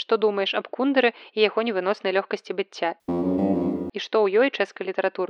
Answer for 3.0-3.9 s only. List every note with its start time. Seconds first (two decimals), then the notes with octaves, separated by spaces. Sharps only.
3.08 F2
3.23 F#2
3.38 G2
3.53 F2